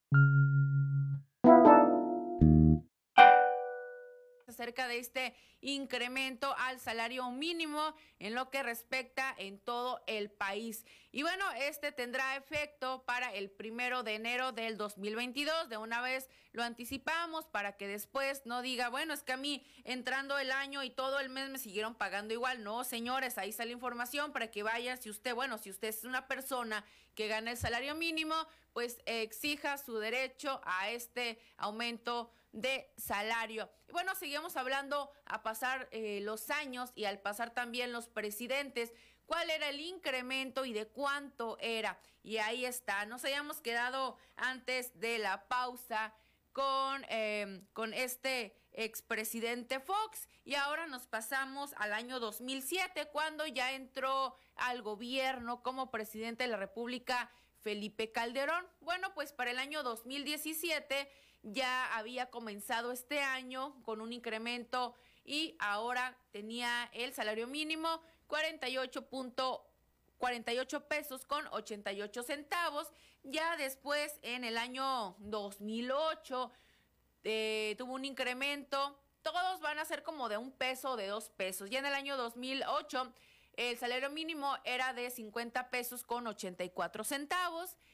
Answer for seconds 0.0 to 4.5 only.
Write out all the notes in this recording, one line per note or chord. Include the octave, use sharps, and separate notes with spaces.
C#3 F6
B3 E4 F4 F5
D4 D#4 A4
D#2
B4 D5 F#5 G5